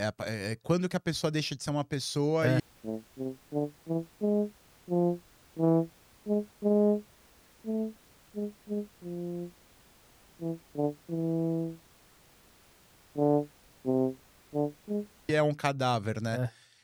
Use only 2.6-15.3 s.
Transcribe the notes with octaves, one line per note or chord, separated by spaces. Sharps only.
A2
C3
D3
E3
G#3
F3
E3
G#3
G#3
A3
G#3
G#3
F3
E3
D3
E3
D3
C3
D3
G#3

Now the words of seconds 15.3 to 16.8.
e é um cadáver, né? É.